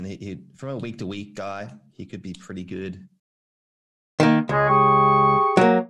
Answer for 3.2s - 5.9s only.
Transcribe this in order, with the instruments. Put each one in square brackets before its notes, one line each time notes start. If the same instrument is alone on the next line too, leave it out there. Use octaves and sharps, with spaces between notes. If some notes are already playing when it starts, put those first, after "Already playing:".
[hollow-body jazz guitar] D#3 A#3
[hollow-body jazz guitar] C#2 [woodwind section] G#3
[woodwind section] G4 G#4 C#6
[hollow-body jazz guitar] F#3 A#3